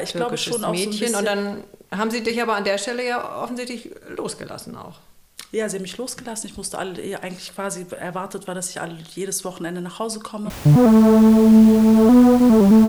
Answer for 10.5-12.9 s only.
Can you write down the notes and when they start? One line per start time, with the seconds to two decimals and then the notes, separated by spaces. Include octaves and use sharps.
10.65 D3
10.76 B3
10.86 A3
12.09 B3
12.40 B3
12.50 A3
12.61 G3
12.71 A3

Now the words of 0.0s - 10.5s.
Ich glaube schon auch Mädchen. So und dann haben sie dich aber an der Stelle ja offensichtlich losgelassen auch. Ja, sie haben mich losgelassen. Ich musste alle, eigentlich quasi erwartet war, dass ich alle, jedes Wochenende nach Hause komme.